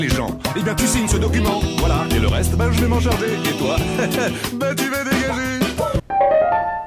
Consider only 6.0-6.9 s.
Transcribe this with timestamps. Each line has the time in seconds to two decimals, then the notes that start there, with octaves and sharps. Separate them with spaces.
6.10 G5
6.21 C#5
6.31 D#5
6.42 F5
6.52 A5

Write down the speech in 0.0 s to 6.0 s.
les gens, eh bien tu signes ce document, voilà. Et le reste, ben je vais m'en charger. Et toi, ben tu vas dégager.